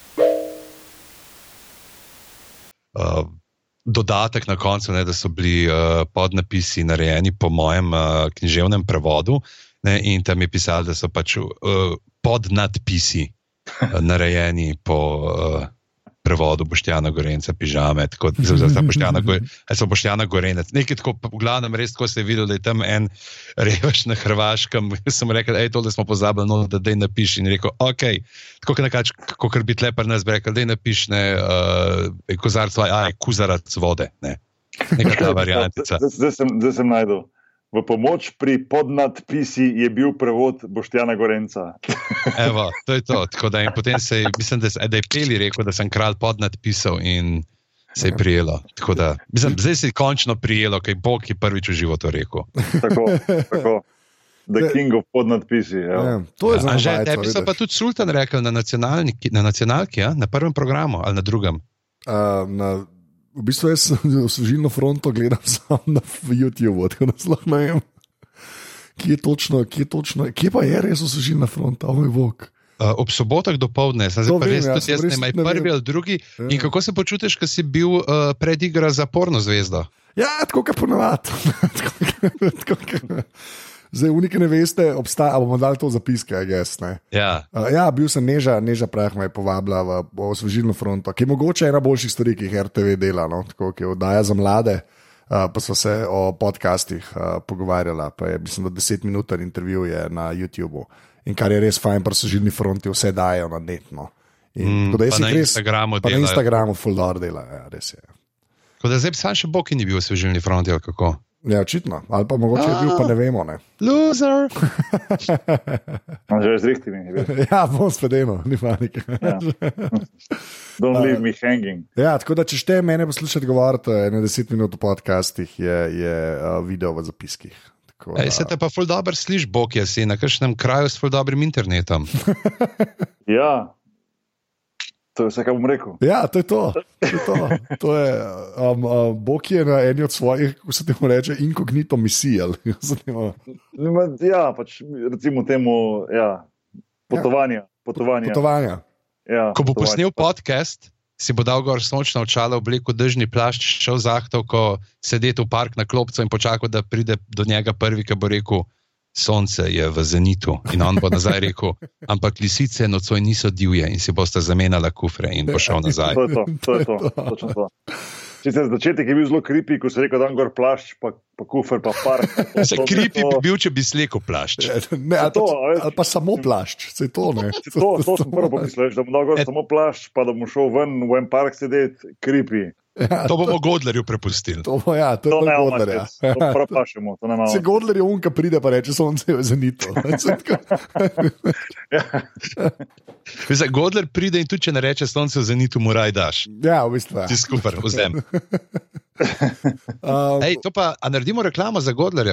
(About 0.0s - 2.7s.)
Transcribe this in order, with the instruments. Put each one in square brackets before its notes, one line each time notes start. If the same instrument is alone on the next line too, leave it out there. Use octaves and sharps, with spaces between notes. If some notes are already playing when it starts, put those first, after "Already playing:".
[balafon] D#4 A4 B4 C#5 D#5 E5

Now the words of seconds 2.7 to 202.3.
uh, dodatek na koncu, ne, da so bili uh, podnapisi narejeni po mojem uh, književnem prevodu. Ne, in tam je pisalo, da so pač uh, podnadpisi uh, narejeni po uh, prevodu Boštjana Gorenca, pižame, tako da za, za Boštjana, Go- ali so Boštjana Gorenec. Nekaj tako, v glavnem, res, ko se je videl, da je tam en revež na Hrvaškem. Sem rekel, hej, tole smo pozabili, no, da dej napiši. In rekel, ok, tako kot nekač, kot bi tlepar nas bi rekel, dej napiši, ne, uh, kozarc, aj, kuzarac vode, ne. Neka ta variantica. Zdaj, zdaj, sem, zdaj sem najdel. V pomoč pri podnadpisi je bil prevod Boštjana Gorenca. Evo, to je to. Tako Da, in potem se je, mislim, da, da je Peli rekel, da sem kralj podnadpisal in se je prijelo. Tako Da, mislim, zdaj se je končno prijelo, kaj Bog je prvič v životu rekel. Tako, tako. The King of podnadpisi. Ja, Ja. to je za Že navajca, tebi so pa tudi Sultan rekel na, na nacionalki, ja? na prvem programu ali na drugem. Uh, na, v bistvu jaz sem služilno fronto gledal samo na YouTubu, tako da sploh ne vem, kje je točno, kje, je točno, kje pa je res služilna fronta, oj bog. Uh, ob sobotah do povdne, zdaj To pa vem, res, ja, tudi jaz res ne vem, prvi ali drugi. Ja. In kako se počutiš, ko si bil uh, predigra za porno zvezdo? Ja, tako kot ponovadi. Zdaj, unike ne veste, obstaja, bomo dali to zapiske, jaz. Ja. Uh, ja, bil sem neža, neža prah me je povabila v, osvežilno fronto, ki je mogoče ena boljših stvari, ki jih RTV dela, no? tako ki oddaja za mlade. Uh, pa smo se o podcastih uh, pogovarjali, pa je mislim, da 10 minut intervju je na YouTubu. In kar je res fajn, pa so žilni fronti vse dajo na netno. In, Mm, da jaz jih res- Instagramu pa na. Instagramu fuldor dela, ja, res je. Tako da zdaj sam še Bog ni bil v svežilni fronti ali kako. Ja, očitno, ali pa mogoče je bil, pa ne vemo. Ne. Loser. Že z rihtimi. ja, bom spedeno, ni panike. Ja. Don't leave me hanging. Ja, tako da, če šte mene poslušati govoriti, ene deset minut v podcastih je, je video v zapiskih. Tako Ej, se te pa ful dobro sliši, Bog je si na kakšnem kraju s ful dobrim internetom. Ja, to je vse, kar bom rekel. Ja, to je to. to, je to. to je, um, uh, Bog je na eni od svojih, kako se temu reče, inkognito misij. Ja, pač recimo temu ja, potovanja. Potovanja. Potovanja. Ja, Ko bo potovanja. posnel podcast, si bo dal gor sončno očalo, oblekel držni plašč, šel zahtov, ko sedeti v park na klopcu in počakal, da pride do njega prvi, ki bo rekel: Sonce je v zenitu. In on bo nazaj rekel: Ampak lisice nocoj niso divje in si boste zamenjala kufre in bo šel nazaj. To je to, to je to, točno to. Sicer začetek je bil zelo kripi, ko se je rekel, da je gor plašč, pa, pa kufer, pa park. To- Se to- kripi to- bi bil, če bi slekel plašč. Ne, ali, To, pa, a veš. ali pa samo plašč, se to ne. To, to sem prvo pomislil, da bom dal gor Et- samo plašč, pa da bom šel ven v en park sedeti, kripi. Ja, To bomo Godlerju prepustili. to, bo- ja, to je To to ne Godler. imamo, Ja. to prav pašemo, to. Se Godler je unka pride, pa reče, sonce je v zenitu. Zdaj, Godler pride in tudi če ne reče sonce v zenitu, mu raj daš. ja, v bistvu. Ja. Ti skupaj vzem. Um, Ej, to pa, a naredimo reklamo za Godlerja?